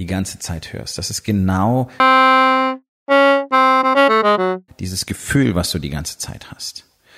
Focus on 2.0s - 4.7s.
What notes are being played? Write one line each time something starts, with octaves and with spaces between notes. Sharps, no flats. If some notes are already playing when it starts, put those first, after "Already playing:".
Already playing: C4
C#4
C4
C4
C#4
A3
G#3
F#3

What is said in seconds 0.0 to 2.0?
ganze Zeit hörst. Das ist genau